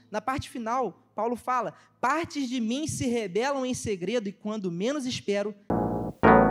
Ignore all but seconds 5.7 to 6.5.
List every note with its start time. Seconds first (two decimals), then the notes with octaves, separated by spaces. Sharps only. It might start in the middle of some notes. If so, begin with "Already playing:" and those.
Already playing: A#1 G#2 E3
6.23 A1 A2 F#3 B3 A#4